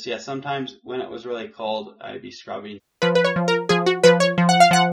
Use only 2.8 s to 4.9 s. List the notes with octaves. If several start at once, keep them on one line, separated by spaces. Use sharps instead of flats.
F3 B4
B4
C#5
F3
A#4
F3 G#4
F#4
F3 B4
C#5
F3
F#5
F5
F3 F#5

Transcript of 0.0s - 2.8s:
yeah. Sometimes when it was really cold, I'd be scrubbing